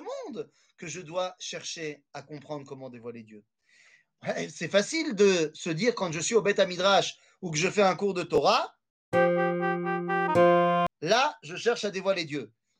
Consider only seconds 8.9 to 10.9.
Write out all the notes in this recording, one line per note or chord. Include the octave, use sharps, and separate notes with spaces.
F3 G4
G4
G4
G4
G4
D#4
F3 F4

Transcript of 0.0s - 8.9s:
monde que je dois chercher à comprendre comment dévoiler Dieu. C'est facile de se dire quand je suis au Beth Midrash ou que je fais un cours de Torah,